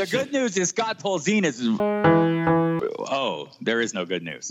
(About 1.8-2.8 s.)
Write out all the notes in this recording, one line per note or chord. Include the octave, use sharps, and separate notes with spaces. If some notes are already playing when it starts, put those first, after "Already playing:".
Already playing: G#3
E3
E3